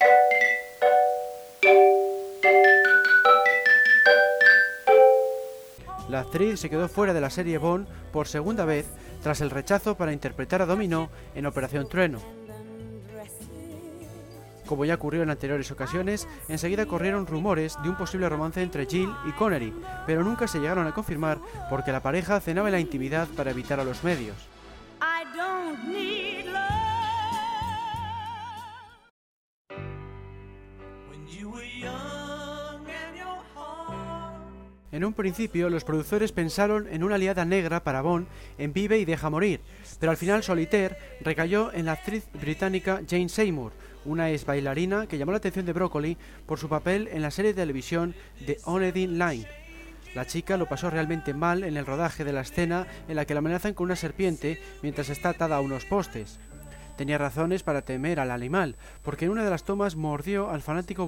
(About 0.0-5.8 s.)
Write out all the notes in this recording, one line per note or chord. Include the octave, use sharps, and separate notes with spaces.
B4 D5 F#5 B6
C7
B6
B4 D5 F#5
G4 D5 F#5 D7
G4 D5 F#5 C7
A6
F#6
F#6
B4 D5 G5 E6
B6
A6
A6
B4 D5 G5 G6
A6
G6
A4 C5 G5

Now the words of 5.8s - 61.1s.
La actriz se quedó fuera de la serie Bond por segunda vez tras el rechazo para interpretar a Domino en Operación Trueno. Como ya ocurrió en anteriores ocasiones, enseguida corrieron rumores de un posible romance entre Jill y Connery, pero nunca se llegaron a confirmar porque la pareja cenaba en la intimidad para evitar a los medios. En un principio, los productores pensaron en una aliada negra para Bond en Vive y Deja Morir, pero al final Solitaire recayó en la actriz británica Jane Seymour, una ex bailarina que llamó la atención de Broccoli por su papel en la serie de televisión The Onedin Line. La chica lo pasó realmente mal en el rodaje de la escena en la que la amenazan con una serpiente mientras está atada a unos postes. Tenía razones para temer al animal, porque en una de las tomas mordió al fanático